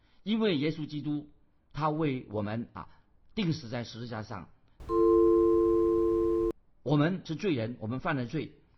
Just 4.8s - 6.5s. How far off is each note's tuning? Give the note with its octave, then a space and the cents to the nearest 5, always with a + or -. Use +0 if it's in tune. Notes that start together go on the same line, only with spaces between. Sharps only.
F4 -35 A4 +25 C6 +0